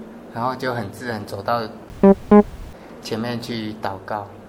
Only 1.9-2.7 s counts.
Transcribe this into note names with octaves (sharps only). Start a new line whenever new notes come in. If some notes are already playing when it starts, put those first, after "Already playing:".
G3
G#3